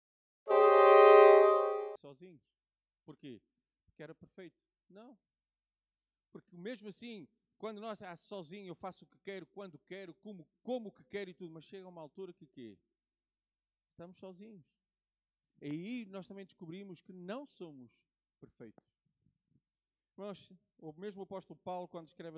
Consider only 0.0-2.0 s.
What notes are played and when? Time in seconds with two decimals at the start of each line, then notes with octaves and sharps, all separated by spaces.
0.49 G4 G#4 C5 C#5 D#5